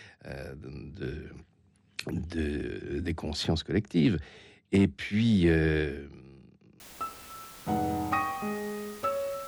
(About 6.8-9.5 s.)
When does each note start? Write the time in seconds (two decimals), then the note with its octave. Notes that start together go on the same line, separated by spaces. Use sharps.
7.01 E6
7.67 F1 G#2 F#5
8.12 G5 C#6 D#6 A#6 D#7
8.42 G#3
9.03 C#5 E6